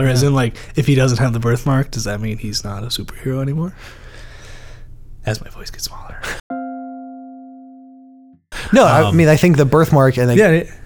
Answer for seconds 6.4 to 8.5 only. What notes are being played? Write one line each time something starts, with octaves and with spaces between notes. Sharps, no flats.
C4 F5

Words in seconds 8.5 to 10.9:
No, I Um, mean I think the birthmark and like, yeah, it-